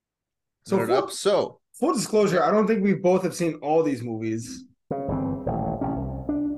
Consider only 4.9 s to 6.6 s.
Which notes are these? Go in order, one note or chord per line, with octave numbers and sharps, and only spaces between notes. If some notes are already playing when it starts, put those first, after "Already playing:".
C#3
G1 C#3 E3 C4
D#1 A1
A1 C3 C#4
C2
D4